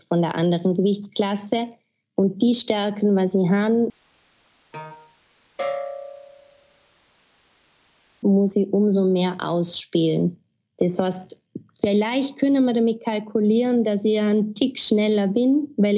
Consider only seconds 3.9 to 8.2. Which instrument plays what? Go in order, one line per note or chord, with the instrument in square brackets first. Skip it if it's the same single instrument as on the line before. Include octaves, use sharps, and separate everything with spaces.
[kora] D#3 [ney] A#5
[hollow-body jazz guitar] C#5 D5 E5 F5